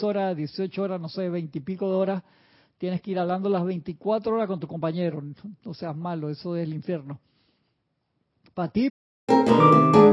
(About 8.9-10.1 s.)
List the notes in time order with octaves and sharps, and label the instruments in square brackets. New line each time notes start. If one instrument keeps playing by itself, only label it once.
[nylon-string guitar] C4 A#4
B2 D3 A#4
[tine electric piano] D#3 D6
[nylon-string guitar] C3
G#2 D4 G#4